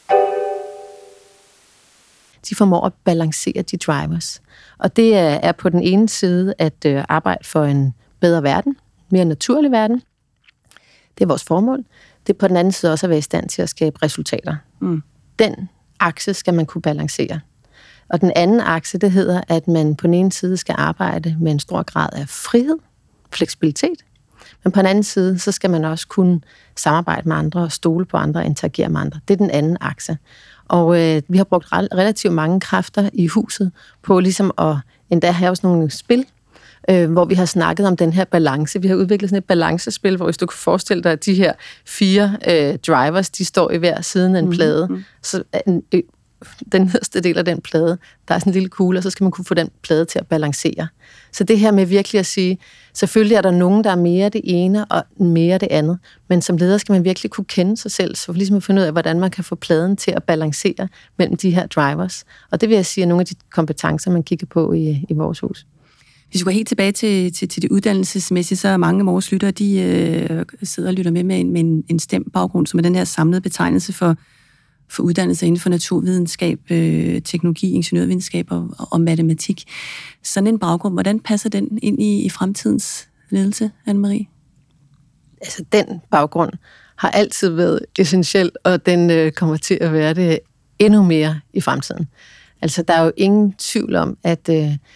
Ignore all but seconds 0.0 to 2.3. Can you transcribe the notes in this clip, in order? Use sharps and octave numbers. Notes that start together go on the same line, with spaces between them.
G4 G#4 B4 D5 F#5 G5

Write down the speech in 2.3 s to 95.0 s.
de formår at balancere de drivers. Og det er på den ene side at øh, arbejde for en bedre verden, mere naturlig verden. Det er vores formål. Det er på den anden side også at være i stand til at skabe resultater. Mm. Den akse skal man kunne balancere. Og den anden akse, det hedder, at man på den ene side skal arbejde med en stor grad af frihed, fleksibilitet, men på den anden side, så skal man også kunne samarbejde med andre og stole på andre og interagere med andre. Det er den anden akse. Og øh, vi har brugt relativt mange kræfter i huset på ligesom at endda have også nogle spil, øh, hvor vi har snakket om den her balance. Vi har udviklet sådan et balancespil, hvor hvis du kan forestille dig, at de her fire øh, drivers, de står i hver siden af en mhm, plade. Mm-hmm. Så en, øh, den nederste del af den plade, der er sådan en lille kugle, og så skal man kunne få den plade til at balancere. Så det her med virkelig at sige, selvfølgelig er der nogen, der er mere det ene og mere det andet, men som leder skal man virkelig kunne kende sig selv, så for ligesom at finde ud af, hvordan man kan få pladen til at balancere mellem de her drivers. Og det vil jeg sige er nogle af de kompetencer, man kigger på i, i vores hus. Hvis vi går helt tilbage til, til, til det uddannelsesmæssige, så er mange af vores lyttere, de øh, sidder og lytter med med en, med en, en stemt baggrund, som er den her samlede betegnelse for for uddannelser inden for naturvidenskab, øh, teknologi, ingeniørvidenskab og, og matematik. Sådan en baggrund, hvordan passer den ind i, i fremtidens ledelse, Anne-Marie? altså den baggrund har altid været essentiel, og den øh, kommer til at være det endnu mere i fremtiden. Altså, der er jo ingen tvivl om, at øh,